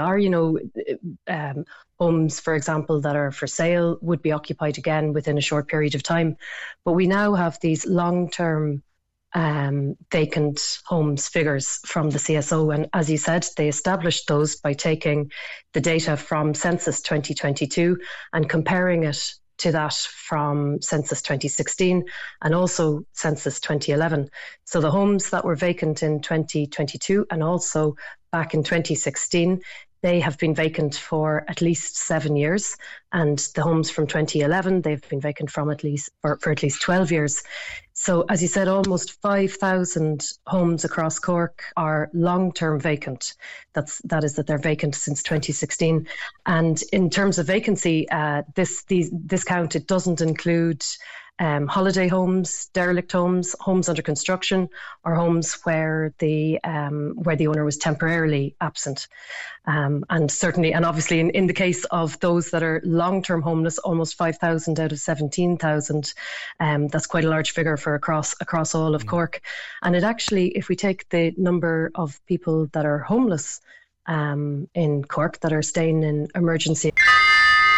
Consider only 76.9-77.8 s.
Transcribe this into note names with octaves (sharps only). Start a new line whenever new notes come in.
D#6 G6 A6 B6 C7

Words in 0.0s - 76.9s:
are. You know, um, homes, for example, that are for sale would be occupied again within a short period of time. But we now have these long term um, vacant homes figures from the CSO. And as you said, they established those by taking the data from Census 2022 and comparing it to that from Census 2016 and also Census 2011. So the homes that were vacant in 2022 and also back in 2016, they have been vacant for at least seven years. And the homes from 2011, they've been vacant from at least for, for at least 12 years. So, as you said, almost 5,000 homes across Cork are long-term vacant. That's that is that they're vacant since 2016. And in terms of vacancy, uh, this these, this count it doesn't include um, holiday homes, derelict homes, homes under construction, or homes where the um, where the owner was temporarily absent. Um, and certainly, and obviously, in, in the case of those that are long-term homeless, almost 5,000 out of 17,000, um, that's quite a large figure for across across all of mm. Cork. And it actually, if we take the number of people that are homeless um, in Cork that are staying in emergency